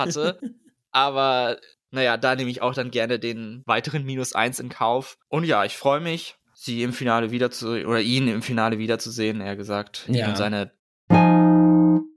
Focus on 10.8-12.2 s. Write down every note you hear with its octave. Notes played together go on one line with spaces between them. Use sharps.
F3 D#4 G#5